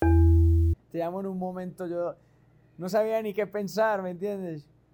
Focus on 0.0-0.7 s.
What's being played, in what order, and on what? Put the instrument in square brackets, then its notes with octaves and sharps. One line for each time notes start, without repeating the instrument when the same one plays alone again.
[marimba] E2